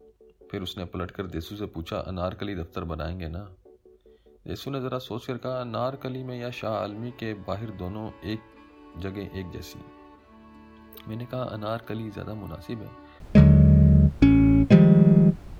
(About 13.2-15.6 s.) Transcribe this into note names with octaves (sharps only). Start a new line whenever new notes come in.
D#2 D3 F#3 G#3
A1 C#4
D#3 F3 G3 G#3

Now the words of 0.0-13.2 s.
फिर उसने पलटकर देसू से पूछा, अनारकली दफ्तर बनाएँगे ना? यसु ने ज़रा सोच कर कहा, नारकली में या शाह आलमी के बाहर दोनों एक जगह एक जैसी मैंने कहा, अनारकली ज़्यादा मुनासिब है,